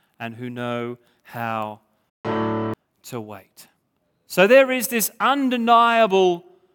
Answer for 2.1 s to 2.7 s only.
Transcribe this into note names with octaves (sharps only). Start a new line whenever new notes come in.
A2 F#3 A3 D4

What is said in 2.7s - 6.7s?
to wait. So there is this undeniable